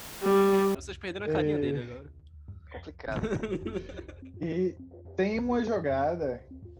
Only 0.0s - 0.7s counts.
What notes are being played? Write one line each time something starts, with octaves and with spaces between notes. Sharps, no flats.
G3